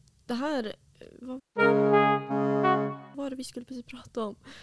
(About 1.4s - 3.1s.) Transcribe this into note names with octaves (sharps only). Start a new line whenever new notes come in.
C#3 G#3 A#4
G#4
C#3 G#3
F#4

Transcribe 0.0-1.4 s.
det här, vad